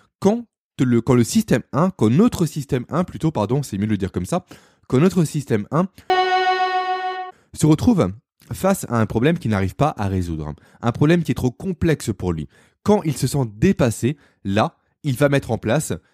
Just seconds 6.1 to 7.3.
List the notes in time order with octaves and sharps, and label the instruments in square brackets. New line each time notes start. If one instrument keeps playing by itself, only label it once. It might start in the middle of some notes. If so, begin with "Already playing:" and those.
Already playing: [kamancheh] F#4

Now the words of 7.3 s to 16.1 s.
se retrouve face à un problème qu'il n'arrive pas à résoudre, un problème qui est trop complexe pour lui. Quand il se sent dépassé, là, il va mettre en place